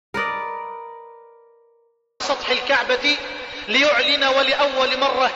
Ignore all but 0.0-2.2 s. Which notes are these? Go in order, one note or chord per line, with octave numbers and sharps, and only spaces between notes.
A#4 B4 D5 D#5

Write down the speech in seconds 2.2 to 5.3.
سطح الكعبة ليعلن ولأول مرة